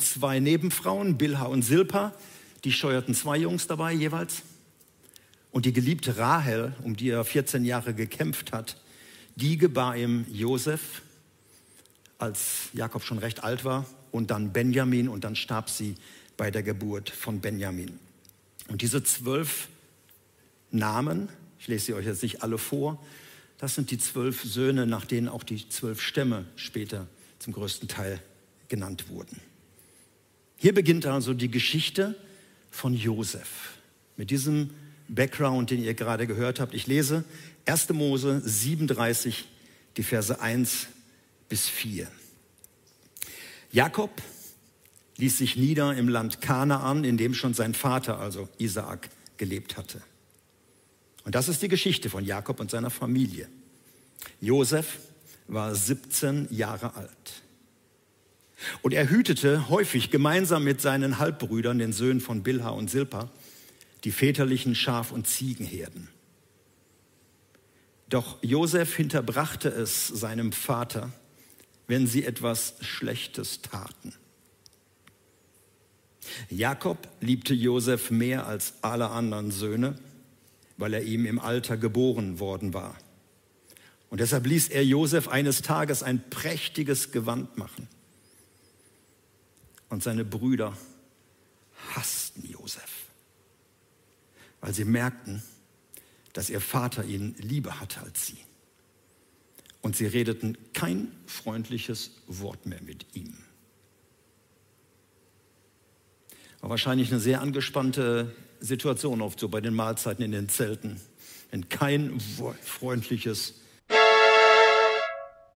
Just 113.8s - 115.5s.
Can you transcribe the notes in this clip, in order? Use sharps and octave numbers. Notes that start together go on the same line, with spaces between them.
A4 C#5 E5 F5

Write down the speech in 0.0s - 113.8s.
zwei Nebenfrauen, Bilha und Silpa. Die steuerten zwei Jungs dabei jeweils. Und die geliebte Rahel, um die er 14 Jahre gekämpft hat, die gebar ihm Josef, als Jakob schon recht alt war, und dann Benjamin und dann starb sie bei der Geburt von Benjamin. Und diese zwölf Namen, ich lese sie euch jetzt nicht alle vor, das sind die zwölf Söhne, nach denen auch die zwölf Stämme später zum größten Teil genannt wurden. Hier beginnt also die Geschichte von Josef mit diesem Background, den ihr gerade gehört habt. Ich lese 1. Mose 37, die Verse 1 bis 4. Jakob ließ sich nieder im Land Kanaan, in dem schon sein Vater, also Isaak, gelebt hatte. Und das ist die Geschichte von Jakob und seiner Familie. Josef war 17 Jahre alt. Und er hütete häufig gemeinsam mit seinen Halbbrüdern, den Söhnen von Bilha und Silpa, die väterlichen Schaf- und Ziegenherden. Doch Josef hinterbrachte es seinem Vater, wenn sie etwas Schlechtes taten. Jakob liebte Josef mehr als alle anderen Söhne, weil er ihm im Alter geboren worden war. Und deshalb ließ er Josef eines Tages ein prächtiges Gewand machen und seine Brüder hassten Josef, weil sie merkten, dass ihr Vater ihn lieber hatte als sie. Und sie redeten kein freundliches Wort mehr mit ihm. War wahrscheinlich eine sehr angespannte Situation oft so bei den Mahlzeiten in den Zelten, wenn kein freundliches